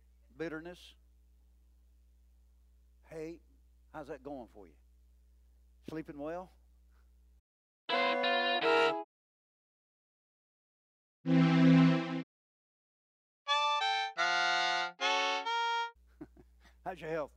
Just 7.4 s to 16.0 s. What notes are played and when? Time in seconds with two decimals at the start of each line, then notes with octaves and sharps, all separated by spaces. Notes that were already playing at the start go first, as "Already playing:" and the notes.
7.90 B3 E4 C5 C#5 F5
8.24 F4
8.62 D3 E4 G#4 A#4 E5
11.24 E3 C4
13.48 D5 A5
13.81 A4 G5
14.18 F3 F5 F#5
15.01 C#4 F#4 A4
15.46 A#4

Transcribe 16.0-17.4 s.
How's your health